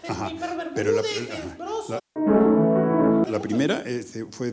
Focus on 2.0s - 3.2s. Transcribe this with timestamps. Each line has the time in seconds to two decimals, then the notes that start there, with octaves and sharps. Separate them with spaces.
2.16 D#4
2.26 G#3 A3 C#4
2.35 F#3
2.44 D#3
2.53 E3
2.76 F#4
2.83 E4
2.91 D#4
2.99 A3 C#4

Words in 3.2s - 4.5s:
de la muchos. primera este, fue